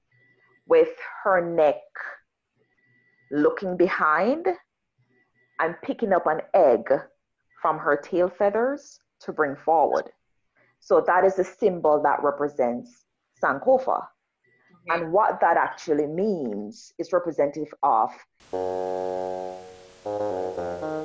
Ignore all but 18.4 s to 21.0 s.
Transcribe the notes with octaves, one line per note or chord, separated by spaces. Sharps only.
F#2
G#2
G#2
F#2
F2
D#3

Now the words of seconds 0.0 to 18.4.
with her neck looking behind and picking up an egg from her tail feathers to bring forward. So that is a symbol that represents Sankofa. Okay. And what that actually means is representative of